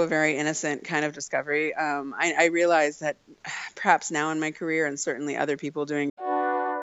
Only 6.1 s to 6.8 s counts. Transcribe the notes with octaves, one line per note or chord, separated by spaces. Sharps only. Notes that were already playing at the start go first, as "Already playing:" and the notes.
D4 F#4 B4 D5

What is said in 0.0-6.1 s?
a very innocent kind of discovery. Um, I, I realized that perhaps now in my career, and certainly other people doing